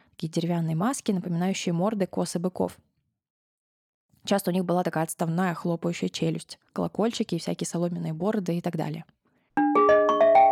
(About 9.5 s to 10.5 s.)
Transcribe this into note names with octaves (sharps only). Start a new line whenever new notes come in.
D4
G#4
D#5
C#6
E5
G5